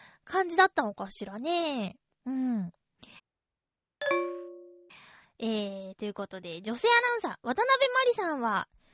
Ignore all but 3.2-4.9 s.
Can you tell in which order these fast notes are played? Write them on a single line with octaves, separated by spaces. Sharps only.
D5 C#5 F4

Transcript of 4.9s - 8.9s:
えー、ということで、女性アナウンサー、渡辺まりさんは、